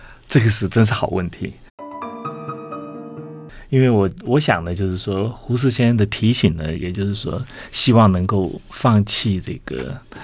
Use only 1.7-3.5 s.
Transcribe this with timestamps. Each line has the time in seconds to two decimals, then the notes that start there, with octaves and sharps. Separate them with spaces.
1.79 D4 B5
1.91 B5
2.02 A#3 D6
2.25 D#3 D#6
2.48 D#3 D#6
2.71 D4 D#6
2.94 A#3
3.17 D#3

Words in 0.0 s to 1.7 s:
这个是真是好问题，